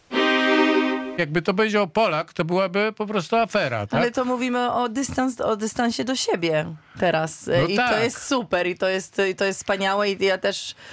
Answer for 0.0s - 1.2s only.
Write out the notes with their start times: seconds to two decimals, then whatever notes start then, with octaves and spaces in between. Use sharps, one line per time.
0.11 C4 D#4 G4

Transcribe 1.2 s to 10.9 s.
Jakby to powiedział Polak, to byłaby po prostu afera, tak? Ale to mówimy o, dystans, o dystansie do siebie teraz. No I tak. to jest super i to jest, i to jest wspaniałe i ja też